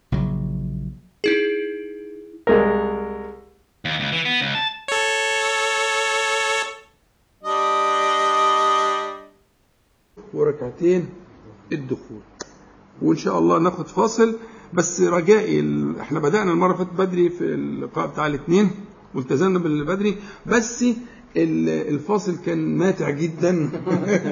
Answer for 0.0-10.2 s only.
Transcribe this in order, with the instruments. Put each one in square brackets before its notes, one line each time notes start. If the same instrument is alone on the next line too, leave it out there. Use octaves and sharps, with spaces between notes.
[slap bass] A#1 C#3 F#3
[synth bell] D#4 E4 G#4
[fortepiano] C2 G#3 A#4
[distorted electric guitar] D#2
C#2
E3
B3
C#2
A5
[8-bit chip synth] A4 C#5
[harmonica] G3 D4 D#5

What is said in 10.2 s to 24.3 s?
وركعتين الدخول. وإن شاء الله ناخد فاصل. بس رجائي ال... إحنا بدأنا المرة اللي فاتت بدري في اللقاء بتاع الاثنين والتزمنا بالبدري بس الفاصل كان ماتع جدا